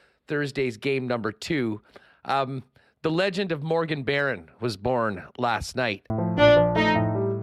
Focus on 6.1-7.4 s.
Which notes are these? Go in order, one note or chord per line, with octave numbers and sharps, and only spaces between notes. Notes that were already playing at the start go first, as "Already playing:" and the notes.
Already playing: A2
F3
A#1 D4
F3
A3 D#4
A2
G3